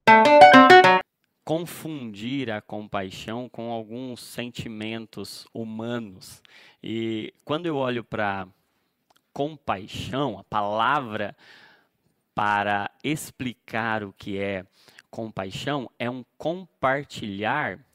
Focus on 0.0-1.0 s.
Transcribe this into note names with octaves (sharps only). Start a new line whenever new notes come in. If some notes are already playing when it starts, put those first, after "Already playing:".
A3
D4
F#5
C4
F#4
F#3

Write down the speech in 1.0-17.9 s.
confundir a compaixão com alguns sentimentos humanos. E quando eu olho para compaixão, a palavra para explicar o que é compaixão é um compartilhar